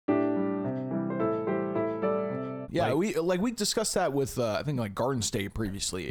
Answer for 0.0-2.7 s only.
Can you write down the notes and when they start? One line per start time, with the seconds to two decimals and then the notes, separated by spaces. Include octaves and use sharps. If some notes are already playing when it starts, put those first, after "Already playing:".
0.08 A2 D4 G4
0.36 G3
0.64 C3
0.91 E3 G3
1.10 C5
1.19 A2 E4 A4
1.47 E3 G3 G4 C5
1.75 A2 E4 A4
2.02 G3 A4 D5
2.30 C3